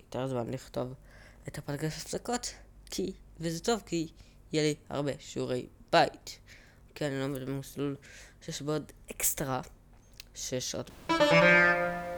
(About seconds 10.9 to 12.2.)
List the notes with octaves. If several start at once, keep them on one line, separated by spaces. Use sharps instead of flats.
E4
D4
E3
F3